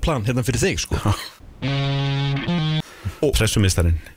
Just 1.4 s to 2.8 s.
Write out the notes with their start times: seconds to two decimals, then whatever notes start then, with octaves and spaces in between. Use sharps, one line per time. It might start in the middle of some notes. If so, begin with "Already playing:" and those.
1.63 C3
1.68 C#3
2.48 F3
2.58 D#3